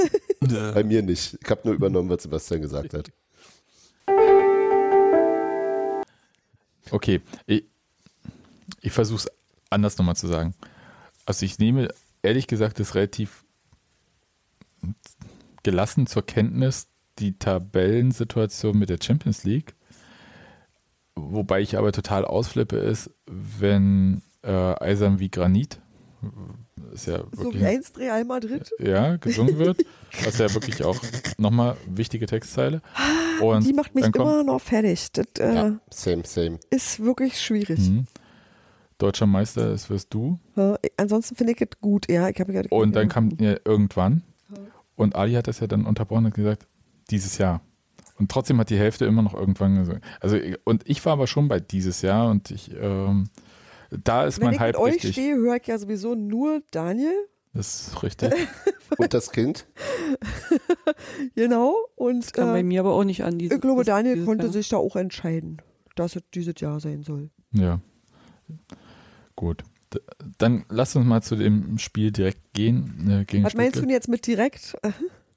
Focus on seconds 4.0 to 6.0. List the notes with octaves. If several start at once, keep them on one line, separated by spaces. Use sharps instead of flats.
G4
A4
G4
G4
G4
G4
E4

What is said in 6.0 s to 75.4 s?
Okay, ich, ich versuche es anders nochmal zu sagen. Also ich nehme ehrlich gesagt das relativ gelassen zur Kenntnis die Tabellensituation mit der Champions League. Wobei ich aber total ausflippe ist, wenn äh, Eisern wie Granit, ist ja So wirklich wie einst Real Madrid. ja, gesungen wird, was ja wirklich auch nochmal wichtige Textzeile. Und Die macht mich kommt, immer noch fertig. Das äh, Ja, same, same. ist wirklich schwierig. Mhm. Deutscher Meister, das wirst du. Ja, ansonsten finde ich es gut, ja. Ich habe ja Und dann kam ja irgendwann, und Ali hat das ja dann unterbrochen und gesagt, dieses Jahr. Und trotzdem hat die Hälfte immer noch irgendwann gesagt. Also, und ich war aber schon bei dieses Jahr und ich, ähm, da ist Wenn mein ich Hype mit euch richtig. stehe, höre ich ja sowieso nur Daniel. Das ist richtig. Und das Kind? Genau. Und Kam bei äh, mir aber auch nicht an. Dieses, ich glaube, das- Daniel konnte Jahr. sich da auch entscheiden, dass es dieses Jahr sein soll. ja. Gut. D- Dann lass uns mal zu dem Spiel direkt gehen. Äh, gegen Was meinst du Stuttgart. denn jetzt mit direkt?